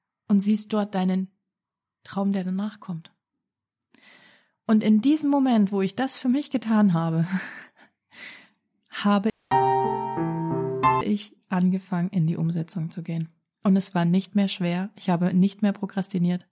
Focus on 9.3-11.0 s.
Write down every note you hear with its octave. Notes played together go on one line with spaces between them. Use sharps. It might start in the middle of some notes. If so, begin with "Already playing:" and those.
C3 G5 A#5
A3
E3
C3
C3 A5 C6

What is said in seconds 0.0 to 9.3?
Und siehst dort deinen Traum, der danach kommt. Und in diesem Moment, wo ich das für mich getan habe, habe